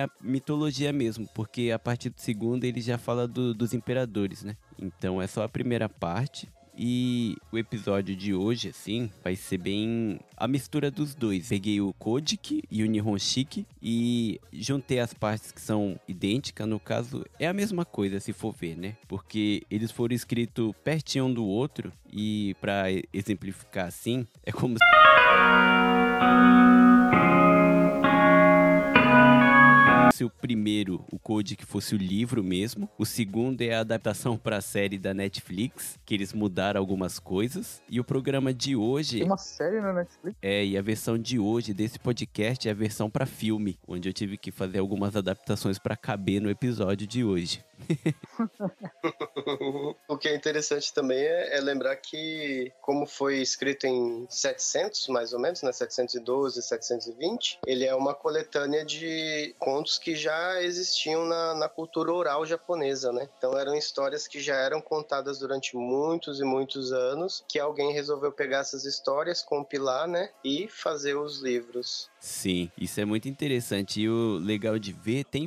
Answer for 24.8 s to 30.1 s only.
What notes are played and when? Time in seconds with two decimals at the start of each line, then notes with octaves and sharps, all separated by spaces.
24.80 F5
24.93 D#5
25.05 C#5
25.17 B4
25.30 F#3 B3 A#4
26.21 F#3 B3
27.13 F3 G#3 C#4
28.04 F3 G#3 C#4
28.96 C#3 F3 G#3 B3 B4
29.41 C#5
29.87 C#3 F3 G#3 B3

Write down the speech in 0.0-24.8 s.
a mitologia mesmo, porque a partir do segundo ele já fala do- dos imperadores, né? Então é só a primeira parte. E o episódio de hoje, assim, vai ser bem a mistura dos dois. Peguei o Kodik e o Nihon Shiki e juntei as partes que são idênticas. No caso, é a mesma coisa, se for ver, né? Porque eles foram escritos pertinho um do outro e, pra exemplificar assim, é como